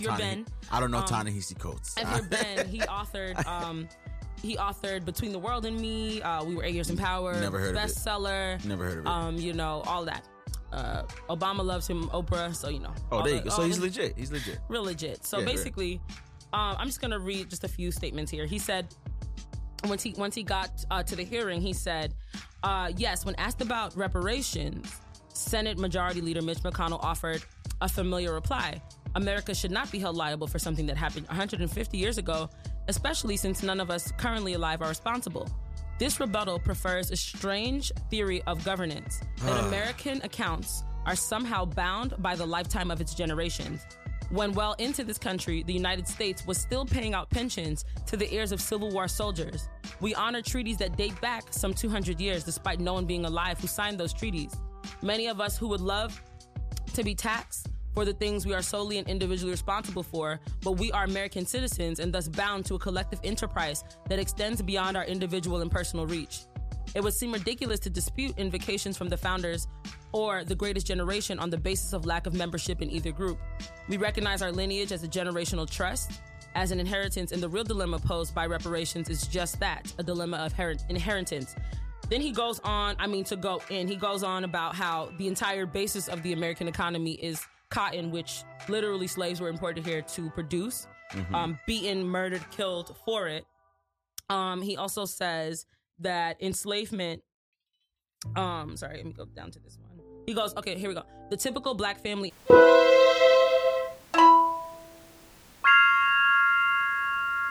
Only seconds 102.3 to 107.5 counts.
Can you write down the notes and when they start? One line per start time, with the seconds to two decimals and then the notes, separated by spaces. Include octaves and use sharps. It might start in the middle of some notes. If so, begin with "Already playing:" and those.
102.50 B4 C5 E5
104.14 E4 B5
105.64 C#6 F6 G#6 A#6 C7 F7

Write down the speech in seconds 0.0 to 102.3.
you're Tana. Ben, I don't know um, Ta-Nehisi Coates. if you're Ben, he authored um he authored Between the World and Me, uh, We Were Eight Years in Power, Never heard of it. bestseller. Never heard of it. Um, you know, all that. Uh, Obama loves him, Oprah, so you know. oh, there you go. So he's the- legit. He's legit. real legit. So Yeah, basically, um, I'm just gonna read just a few statements here. He said once he once he got uh, to the hearing, he said, uh, "Yes, when asked about reparations, Senate Majority Leader Mitch McConnell offered a familiar reply: America should not be held liable for something that happened 150 years ago, especially since none of us currently alive are responsible." This rebuttal prefers a strange theory of governance that American accounts are somehow bound by the lifetime of its generations. When well into this country, the United States was still paying out pensions to the heirs of Civil War soldiers. We honor treaties that date back some 200 years, despite no one being alive who signed those treaties. Many of us who would love to be taxed for the things we are solely and individually responsible for, but we are American citizens and thus bound to a collective enterprise that extends beyond our individual and personal reach. It would seem ridiculous to dispute invocations from the founders or the greatest generation on the basis of lack of membership in either group. We recognize our lineage as a generational trust, as an inheritance, and the real dilemma posed by reparations is just that a dilemma of her- inheritance. Then he goes on, I mean, to go in, he goes on about how the entire basis of the American economy is cotton, which literally slaves were imported here to produce, um, beaten, murdered, killed for it. Um, he also says that enslavement. Um, sorry, let me go down to this one. He goes, okay, here we go. The typical black family